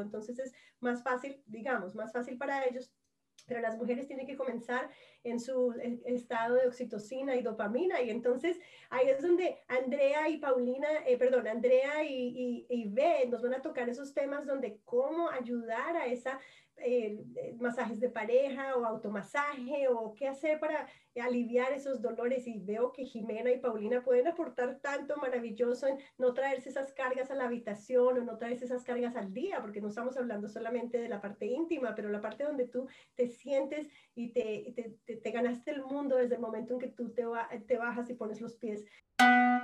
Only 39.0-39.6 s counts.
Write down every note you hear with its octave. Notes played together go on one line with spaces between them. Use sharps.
B3